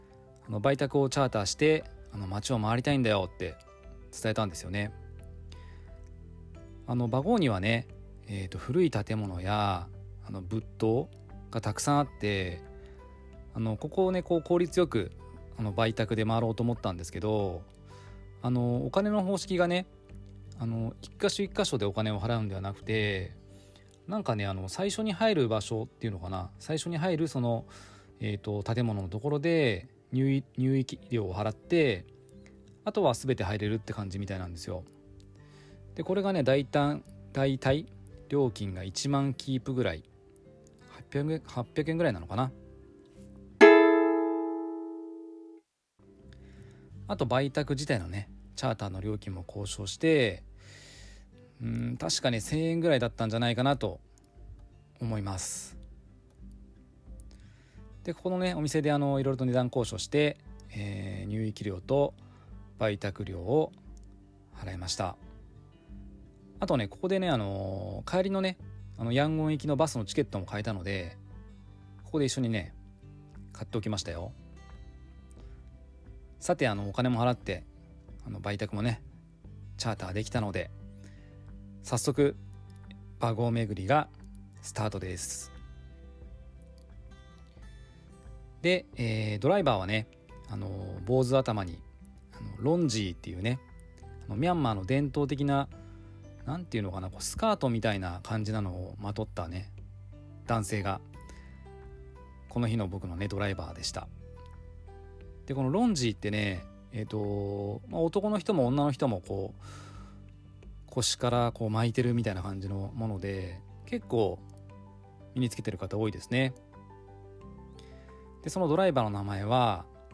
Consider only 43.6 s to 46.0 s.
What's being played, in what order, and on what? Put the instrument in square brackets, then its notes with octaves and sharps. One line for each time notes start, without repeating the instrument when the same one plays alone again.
[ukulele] E4 G#4 A4